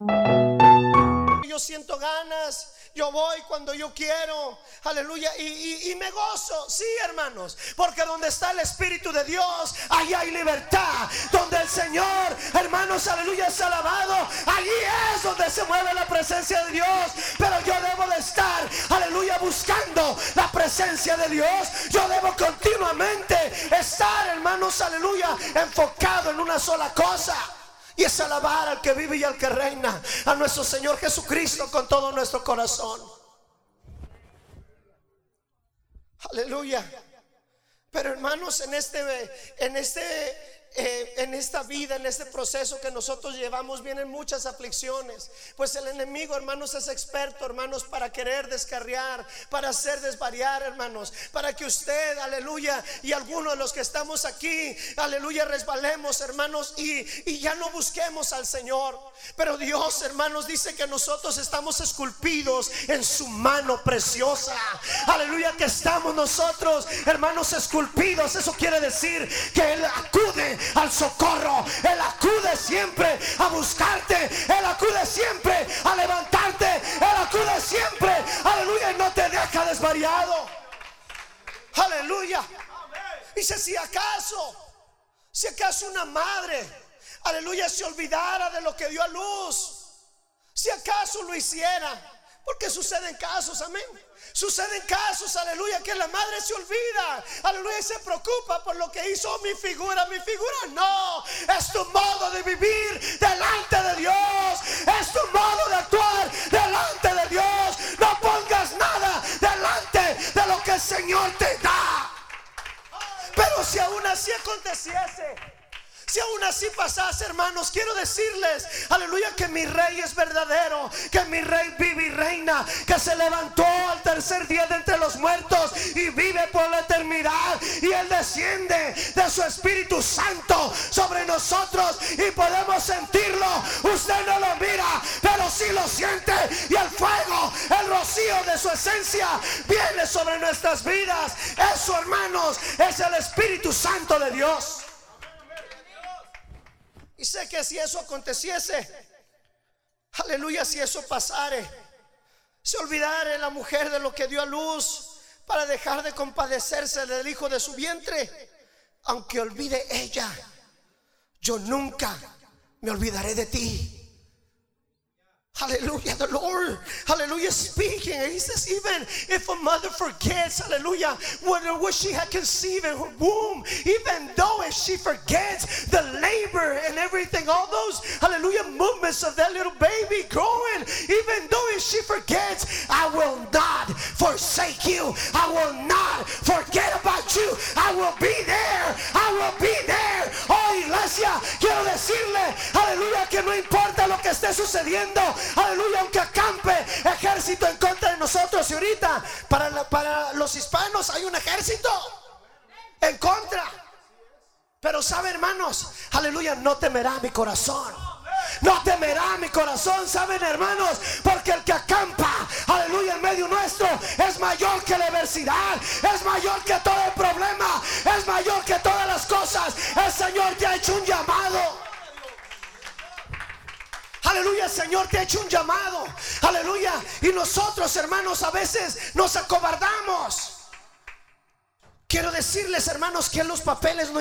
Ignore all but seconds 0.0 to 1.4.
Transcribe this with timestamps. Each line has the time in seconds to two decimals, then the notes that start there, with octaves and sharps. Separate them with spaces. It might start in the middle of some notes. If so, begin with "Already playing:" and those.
Already playing: G#3
0.09 E5
0.25 B2 E5
0.60 B2 A5
0.93 E2 C#6
1.28 C#6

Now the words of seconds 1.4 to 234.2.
yo siento ganas, yo voy cuando yo quiero, aleluya, y, me gozo, sí hermanos, porque donde está el Espíritu de Dios, ahí hay libertad, donde el Señor, hermanos, aleluya, es alabado, allí es donde se mueve la presencia de Dios, pero yo debo de estar, aleluya, buscando la presencia de Dios, yo debo continuamente estar, hermanos, aleluya, enfocado en una sola cosa. Y es alabar al que vive y al que reina, a nuestro Señor Jesucristo con todo nuestro corazón. Aleluya. Pero hermanos, en este, en este eh, en esta vida, en este proceso que nosotros llevamos, vienen muchas aflicciones. Pues el enemigo, hermanos, es experto, hermanos, para querer descarriar, para hacer desvariar, hermanos, para que usted, aleluya, y algunos de los que estamos aquí, aleluya, resbalemos, hermanos, y, y ya no busquemos al Señor. Pero Dios, hermanos, dice que nosotros estamos esculpidos en su mano preciosa. Aleluya, que estamos nosotros, hermanos, esculpidos. Eso quiere decir que Él acude al socorro. Él acude siempre a buscarte. Él acude siempre a levantarte. Él acude siempre. Aleluya. Y no te deja desvariado. Aleluya. Dice, si acaso, si acaso una madre, aleluya, se olvidara de lo que dio a luz. Si acaso lo hiciera. Porque suceden casos, amén. Suceden casos, aleluya, que la madre se olvida, aleluya, y se preocupa por lo que hizo mi figura. Mi figura no, es tu modo de vivir delante de Dios, es tu modo de actuar delante de Dios. No pongas nada delante de lo que el Señor te da. Pero si aún así aconteciese, si aún así pasase, hermanos, quiero decirles, aleluya, que mi rey es verdadero, que mi rey vive y reina, que se levantó al tercer día de entre los muertos y vive por la eternidad. Y Él desciende de su Espíritu Santo sobre nosotros y podemos sentirlo. Usted no lo mira, pero sí lo siente. Y el fuego, el rocío de su esencia viene sobre nuestras vidas. Eso, hermanos, es el Espíritu Santo de Dios. Sé que si eso aconteciese, aleluya, si eso pasare, se olvidare la mujer de lo que dio a luz para dejar de compadecerse del hijo de su vientre, aunque olvide ella, yo nunca me olvidaré de ti. Hallelujah. The Lord, hallelujah, speaking. He says, even if a mother forgets, hallelujah, what, what she had conceived in her womb, even though if she forgets the labor and everything, all those, hallelujah, movements of that little baby growing, even though if she forgets, I will not forsake you. I will not forget about you. I will be there. I will be there. Oh, iglesia, quiero decirle, hallelujah, que no importa lo que esté sucediendo. Aleluya, aunque acampe ejército en contra de nosotros. Y ahorita, para, para los hispanos hay un ejército. en contra. Pero sabe, hermanos, aleluya, no temerá mi corazón. No temerá mi corazón, saben hermanos, porque el que acampa, aleluya, en medio nuestro es mayor que la adversidad, es mayor que todo el problema, Señor te ha hecho un llamado. Aleluya. Y nosotros, hermanos, a veces nos acobardamos. Quiero decirles, hermanos, que los papeles no